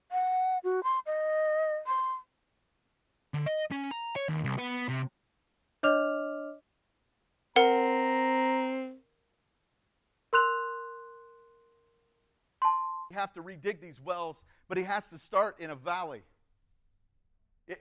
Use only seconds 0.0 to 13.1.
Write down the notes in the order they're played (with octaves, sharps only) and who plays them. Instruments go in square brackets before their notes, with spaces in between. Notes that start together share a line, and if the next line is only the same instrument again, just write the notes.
[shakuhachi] F#5
F#4
C6
D#5
C6
[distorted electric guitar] D3
D#5
C#4
A#5
C#5
D#2
C2
B3
C3
[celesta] D4 C#5 D#5 D6 F6 F7
[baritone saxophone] C4 [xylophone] A#4 F#5 [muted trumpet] A#5
[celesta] A#4 C6 F#6 F7
A5 C6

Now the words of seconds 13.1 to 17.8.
have to redig these wells, but he has to start in a valley. It,